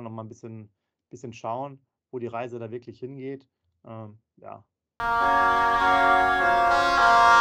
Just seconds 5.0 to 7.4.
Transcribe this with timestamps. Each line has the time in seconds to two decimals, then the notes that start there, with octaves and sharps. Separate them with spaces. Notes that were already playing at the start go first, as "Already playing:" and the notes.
Already playing: A#3
5.20 C#4 F#4 C#5 F5
5.80 C#4 F#4 C#5 F5
6.39 A#3 F4 C5 F5
6.69 C#4
6.98 A#3 F4 C5 F5